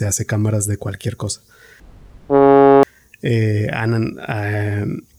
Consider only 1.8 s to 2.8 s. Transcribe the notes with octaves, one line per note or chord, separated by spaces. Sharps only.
C#3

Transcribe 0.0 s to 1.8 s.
hace cámaras de cualquier cosa.